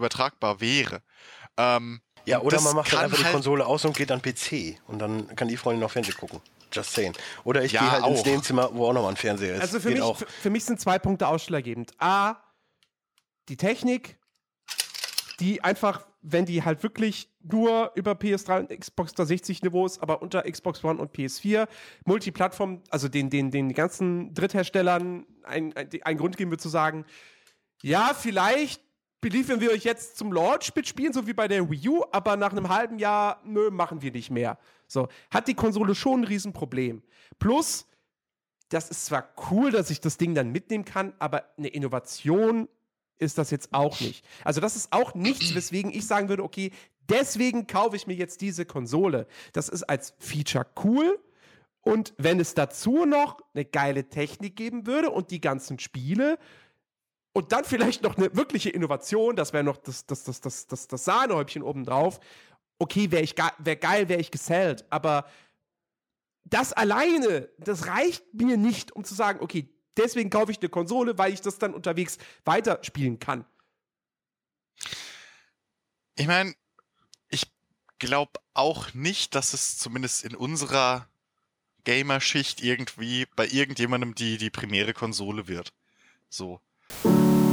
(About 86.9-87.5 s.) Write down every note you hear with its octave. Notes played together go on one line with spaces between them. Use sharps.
D3 F#3 A3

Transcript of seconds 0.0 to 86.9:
übertragbar wäre. Ähm, Ja, oder man macht einfach die halt- Konsole aus und geht an PC. Und dann kann die Freundin noch Fernsehen gucken. Just saying. Oder ich Ja, gehe halt ins auch. Nebenzimmer, wo auch nochmal ein Fernseher ist. Also für Geht mich, auch. für, für mich sind zwei Punkte ausschlaggebend. A, die Technik, die einfach, wenn die halt wirklich nur über PS3 und Xbox 360 Niveau ist, aber unter Xbox One und PS4, Multiplattform, also den, den, den ganzen Drittherstellern ein, ein, ein Grund geben würde zu sagen, ja, vielleicht beliefern wir euch jetzt zum Launch mit Spielen, so wie bei der Wii U, aber nach einem halben Jahr, nö, machen wir nicht mehr. So, hat die Konsole schon ein Riesenproblem. Plus, das ist zwar cool, dass ich das Ding dann mitnehmen kann, aber eine Innovation ist das jetzt auch nicht. Also, das ist auch nichts, weswegen ich sagen würde, okay, deswegen kaufe ich mir jetzt diese Konsole. Das ist als Feature cool. Und wenn es dazu noch eine geile Technik geben würde und die ganzen Spiele und dann vielleicht noch eine wirkliche Innovation, das wäre noch das, das, das, das, das, das Sahnehäubchen obendrauf. Okay, wäre wär geil, wäre ich gesellt, aber das alleine, das reicht mir nicht, um zu sagen, okay, deswegen kaufe ich eine Konsole, weil ich das dann unterwegs weiterspielen kann. Ich meine, ich glaube auch nicht, dass es zumindest in unserer Gamerschicht irgendwie bei irgendjemandem die, die primäre Konsole wird. So.